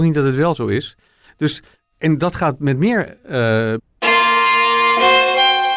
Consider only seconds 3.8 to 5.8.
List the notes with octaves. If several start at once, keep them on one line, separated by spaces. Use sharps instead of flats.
A#3 F4
F#4 C5
G5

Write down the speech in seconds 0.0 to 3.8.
niet dat het wel zo is. Dus, en dat gaat met meer eh,